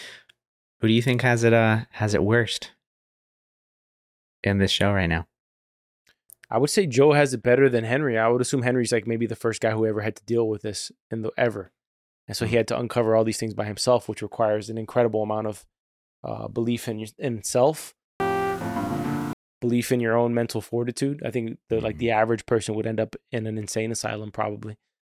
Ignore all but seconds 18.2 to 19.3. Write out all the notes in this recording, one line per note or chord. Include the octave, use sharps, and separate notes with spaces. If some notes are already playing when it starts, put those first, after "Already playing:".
Already playing: F2 A2 G4
F2 A2
G2 A#2
A#2 D3
A#2 D3